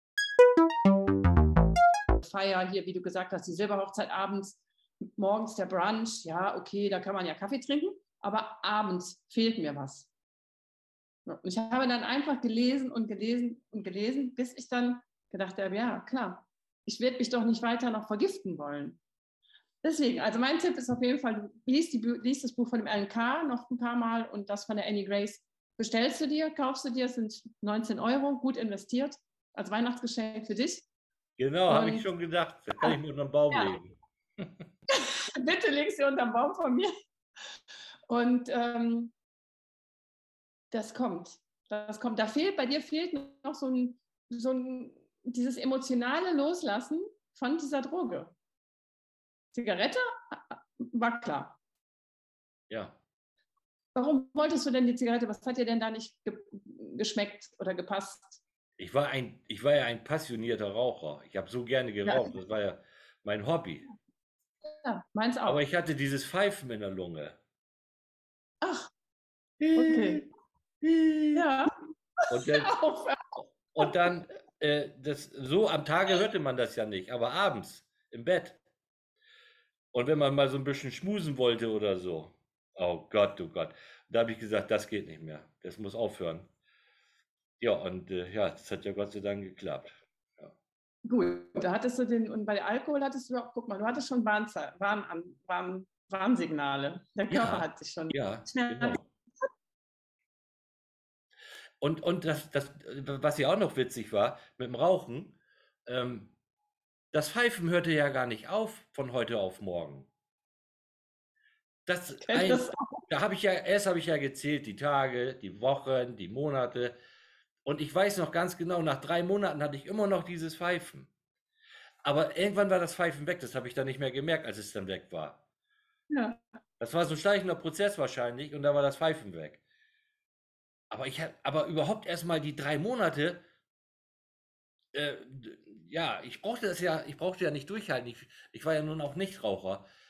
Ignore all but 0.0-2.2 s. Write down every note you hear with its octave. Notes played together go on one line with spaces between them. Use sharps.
G#6
B4
E4
A#5
G3
G2
F2
D#2
A1
F5
G#5
A1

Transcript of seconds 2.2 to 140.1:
Feier hier, wie du gesagt hast, die Silberhochzeit abends, morgens der Brunch, ja, okay, da kann man ja Kaffee trinken, aber abends fehlt mir was. Und ich habe dann einfach gelesen und gelesen und gelesen, bis ich dann gedacht habe, ja, klar, ich werde mich doch nicht weiter noch vergiften wollen. Deswegen, also mein Tipp ist auf jeden Fall, du liest, die, liest das Buch von dem LK noch ein paar Mal und das von der Annie Grace bestellst du dir, kaufst du dir, sind 19 Euro, gut investiert, als Weihnachtsgeschenk für dich. genau, habe ich schon gedacht. Da kann ich mir unter den Baum Ja. legen. Bitte leg sie unterm Baum von mir. Und ähm, das kommt. Das kommt. Da fehlt, bei dir fehlt noch so ein, so ein, dieses emotionale Loslassen von dieser Droge. Zigarette äh, war klar. Ja. Warum wolltest du denn die Zigarette? Was hat dir denn da nicht ge geschmeckt oder gepasst? Ich war ein, ich war ja ein passionierter Raucher. Ich habe so gerne geraucht. Das war ja mein Hobby. Ja, meins auch. Aber ich hatte dieses Pfeifen in der Lunge. Ach, okay. Ja, Und dann, auf. und dann äh, das, so am Tage hörte man das ja nicht, aber abends im Bett. Und wenn man mal so ein bisschen schmusen wollte oder so. Oh Gott, oh Gott. Da habe ich gesagt, das geht nicht mehr. Das muss aufhören. Ja, und äh, ja, das hat ja Gott sei Dank geklappt. Ja. Gut, da hattest du den, und bei Alkohol hattest du auch, guck mal, du hattest schon Warnze Warn, Warn, Warnsignale. Der Körper ja, hat sich schon ja, genau. Und, und das, das, was ja auch noch witzig war, mit dem Rauchen, ähm, das Pfeifen hörte ja gar nicht auf von heute auf morgen. Das, ein, das da habe ich ja, erst habe ich ja gezählt, die Tage, die Wochen, die Monate. Und ich weiß noch ganz genau, nach drei Monaten hatte ich immer noch dieses Pfeifen. Aber irgendwann war das Pfeifen weg, das habe ich dann nicht mehr gemerkt, als es dann weg war. Ja. Das war so ein schleichender Prozess wahrscheinlich und da war das Pfeifen weg. Aber ich habe, aber überhaupt erstmal die drei Monate, äh, ja, ich brauchte das ja, ich brauchte ja nicht durchhalten. Ich, ich war ja nun auch nicht Raucher.